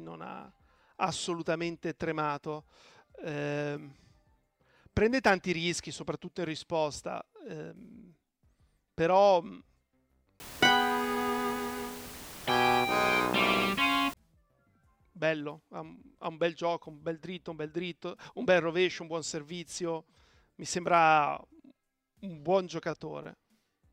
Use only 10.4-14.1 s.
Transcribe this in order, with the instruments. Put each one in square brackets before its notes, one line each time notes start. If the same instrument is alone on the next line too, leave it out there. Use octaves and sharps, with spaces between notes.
[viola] B3 G#4 [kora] F#5 [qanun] G5 B5
[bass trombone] B2 [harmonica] G4 G#5 [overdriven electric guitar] G5
[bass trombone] B1 [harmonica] G#3 D#4
[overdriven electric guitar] G3 [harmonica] A#3 C4 E4
[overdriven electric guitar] C#4 [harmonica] C5 F5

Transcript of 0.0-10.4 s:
non ha assolutamente tremato. Eh, prende tanti rischi, soprattutto in risposta, eh, però